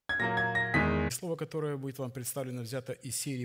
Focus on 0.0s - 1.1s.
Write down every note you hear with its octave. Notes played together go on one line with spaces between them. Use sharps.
G#6
A#2 F#3 A#3 A#6
G#6
A#6
E2 D#3 G#3 B6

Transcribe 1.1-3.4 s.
слово, которое будет вам представлено, взято из серии